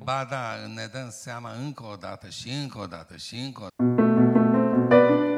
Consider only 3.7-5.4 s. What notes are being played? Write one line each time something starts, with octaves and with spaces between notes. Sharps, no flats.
B2
A3
B2
A3
C4
B2
B3 B4 D5
D4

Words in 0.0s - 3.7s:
Ba da, ne dăm seama încă o dată și încă o dată și încă o